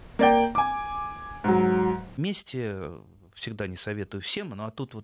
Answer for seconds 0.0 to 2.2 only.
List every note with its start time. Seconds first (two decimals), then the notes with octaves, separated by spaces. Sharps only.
0.19 A#3 D5 G5
0.55 G#5 D6
1.44 G#2 F#3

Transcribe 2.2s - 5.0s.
месте, всегда не советую всем, ну а тут вот